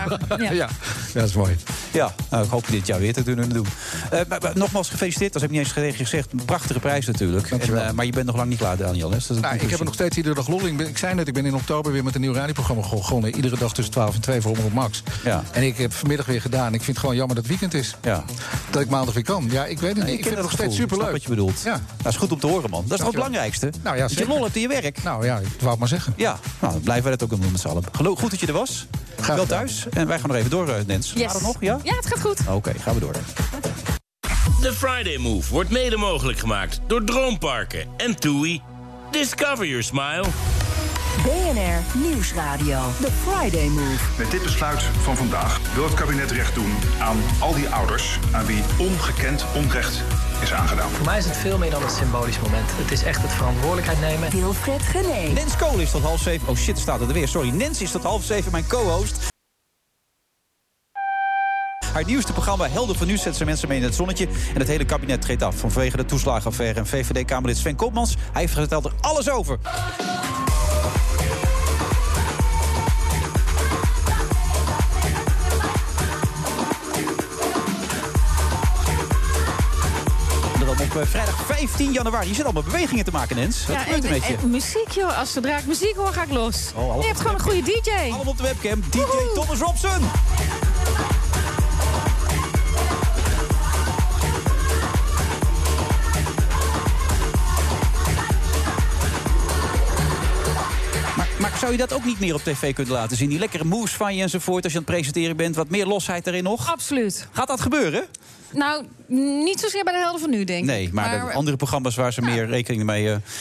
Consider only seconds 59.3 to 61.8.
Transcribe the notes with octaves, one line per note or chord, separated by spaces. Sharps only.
G5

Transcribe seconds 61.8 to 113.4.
Haar nieuwste programma Helder van Nu zet ze mensen mee in het zonnetje. En het hele kabinet treedt af vanwege de toeslagenaffaire. En VVD-Kamerlid Sven Koopmans, hij vertelt er alles over. Op eh, vrijdag 15 januari. Je zit allemaal bewegingen te maken, Nens. Wat Ja, gebeurt er met je? en muziek, joh. Als zodra ik muziek hoor, ga ik los. Oh, je hebt gewoon een goede DJ. Allemaal op de webcam. DJ Woehoe. Thomas Robson. Maar, maar Zou je dat ook niet meer op tv kunnen laten zien? Die lekkere moves van je enzovoort als je aan het presenteren bent. Wat meer losheid erin nog? Absoluut. Gaat dat gebeuren? Nou, niet zozeer bij de helden van nu, denk ik. Nee, maar, de andere programma's waar ze meer rekening mee... En